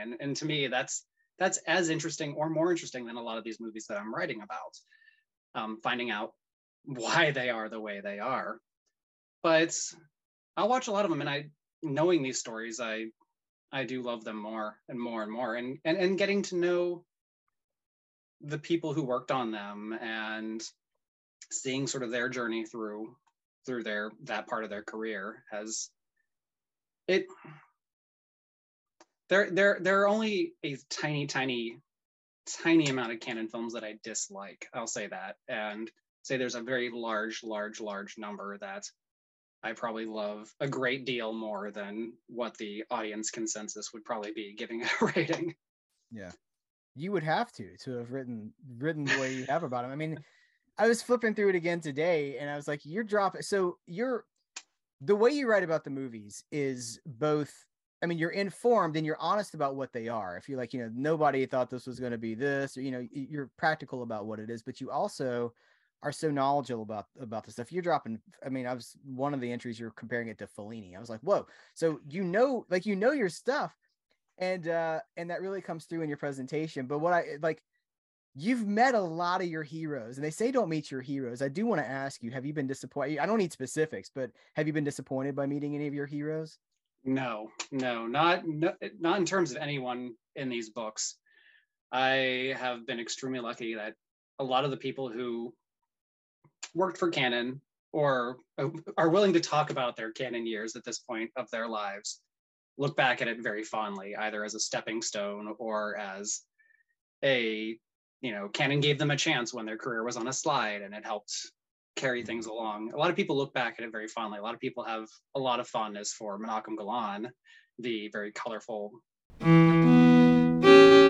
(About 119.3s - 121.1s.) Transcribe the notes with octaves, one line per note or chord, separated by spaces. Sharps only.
E3
B3
C#4 G4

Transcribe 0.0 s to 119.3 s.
And, and to me, that's that's as interesting or more interesting than a lot of these movies that I'm writing about. Um, finding out why they are the way they are. But I'll watch a lot of them, and I, knowing these stories, I, I do love them more and more and more, and and and getting to know the people who worked on them and seeing sort of their journey through through their that part of their career has it there there there are only a tiny tiny tiny amount of Cannon films that i dislike i'll say that and say there's a very large, large, large number that I probably love a great deal more than what the audience consensus would probably be giving a rating. Yeah. You would have to to have written written the way you have about him. I mean, I was flipping through it again today and I was like, you're dropping so you're the way you write about the movies is both I mean, you're informed and you're honest about what they are. If you're like, you know, nobody thought this was going to be this, or you know, you're practical about what it is, but you also are so knowledgeable about about the stuff. You're dropping. I mean, I was one of the entries you're comparing it to Fellini. I was like, whoa. So you know, like you know your stuff, and uh and that really comes through in your presentation. But what I like, you've met a lot of your heroes, and they say don't meet your heroes. I do want to ask you: Have you been disappointed? I don't need specifics, but have you been disappointed by meeting any of your heroes? No, no, not no, not in terms of anyone in these books. I have been extremely lucky that a lot of the people who worked for Cannon or are willing to talk about their Cannon years at this point of their lives look back at it very fondly, either as a stepping stone or as a, you know, Cannon gave them a chance when their career was on a slide and it helped carry things along. A lot of people look back at it very fondly. A lot of people have a lot of fondness for Menachem Golan, the very colorful